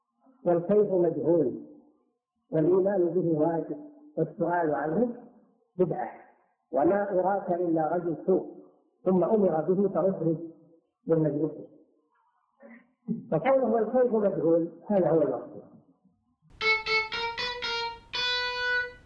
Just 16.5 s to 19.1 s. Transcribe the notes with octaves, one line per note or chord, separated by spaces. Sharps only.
A4
A4
A#4
B4
A#4
B4